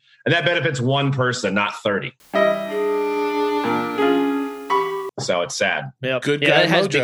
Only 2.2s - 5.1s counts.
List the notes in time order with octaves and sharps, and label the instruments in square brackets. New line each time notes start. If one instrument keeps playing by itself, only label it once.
[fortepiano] G3 E4 D#5
[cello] D4 [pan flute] G#4
[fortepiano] A#2 [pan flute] A#4
[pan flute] C#4 [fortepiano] F4 G#4
[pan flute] G4 [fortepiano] B5 C#6